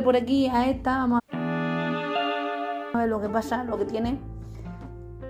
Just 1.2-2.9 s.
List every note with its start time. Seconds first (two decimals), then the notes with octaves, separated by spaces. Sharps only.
1.33 E2 D4 G#4
2.16 F5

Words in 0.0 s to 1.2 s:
por aquí a esta. Vamos